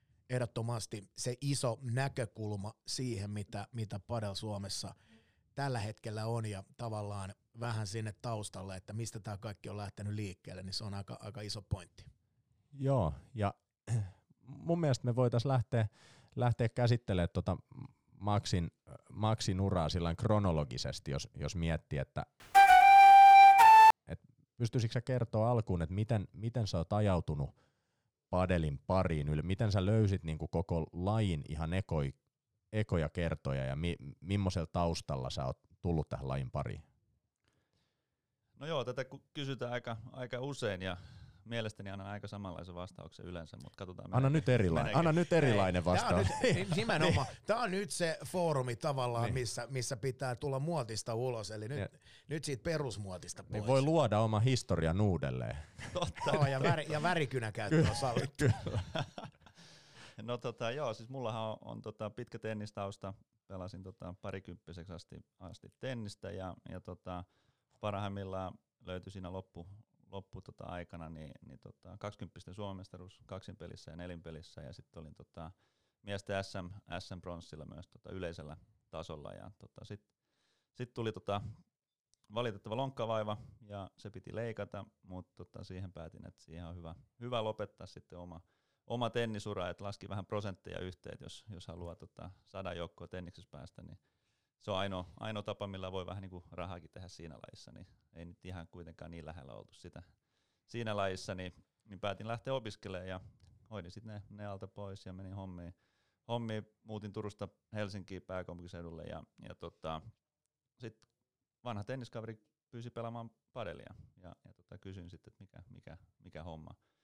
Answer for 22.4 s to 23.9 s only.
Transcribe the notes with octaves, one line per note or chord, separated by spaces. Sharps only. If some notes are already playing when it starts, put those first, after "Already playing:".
G5
F#5
G5
A#5
A5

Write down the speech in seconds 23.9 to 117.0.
että pystyisikö sä kertoa alkuun, että miten, miten sä oot ajautunut padelin pariin, miten sä löysit niin kuin koko lajin ihan ekoi, ekoja kertoja ja mi, millaisella taustalla sä oot tullut tähän lajin pariin? No joo, tätä kysytään aika, aika usein ja mielestäni annan aika samanlaisen vastauksen yleensä, mutta katsotaan. Anna nyt, erilainen, anna nyt erilainen vastaus. Tämä on nyt, nimenomaan, tämä on nyt se foorumi tavallaan, niin. missä, missä pitää tulla muotista ulos, eli nyt, nyt siitä perusmuotista niin pois. Niin voi luoda oma historian uudelleen. Totta. Joo, ja, väri, ja värikynä käyttö on sallittu. no tota, joo, siis mullahan on, on tota, pitkä tennistausta, pelasin tota, parikymppiseksi asti, asti tennistä ja, ja tota, parhaimmillaan löytyi siinä loppu, loppu tota aikana niin, niin tota, 20 Suomen mestaruus kaksin pelissä ja nelin pelissä. Ja sitten olin tota, miesten SM, SM Bronssilla myös tota, yleisellä tasolla. Ja tota, sitten sit tuli tota, valitettava lonkkavaiva ja se piti leikata, mutta tota, siihen päätin, että siihen on hyvä, hyvä lopettaa sitten oma, oma tennisura, että laski vähän prosentteja yhteen, jos, jos haluaa tota, saada joukkoa tenniksessä päästä, niin se on ainoa, ainoa tapa, millä voi vähän niin kuin rahaakin tehdä siinä lajissa, niin ei nyt ihan kuitenkaan niin lähellä oltu sitä siinä lajissa, niin, niin päätin lähteä opiskelemaan ja hoidin sitten ne, ne alta pois ja menin hommiin. hommiin muutin Turusta Helsinkiin pääkaupunkiseudulle ja, ja tota, sitten vanha tenniskaveri pyysi pelaamaan padelia ja, ja tota, kysyin sitten, että mikä, mikä, mikä homma.